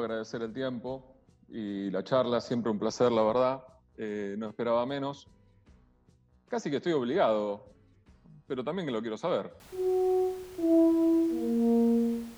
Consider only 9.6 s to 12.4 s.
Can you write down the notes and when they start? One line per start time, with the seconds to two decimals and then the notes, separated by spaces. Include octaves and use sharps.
9.74 F#4
10.59 E4
11.32 A#3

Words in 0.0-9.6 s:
a agradecer el tiempo y la charla, siempre un placer, la verdad. Eh, no esperaba menos. Casi que estoy obligado, pero también que lo quiero saber,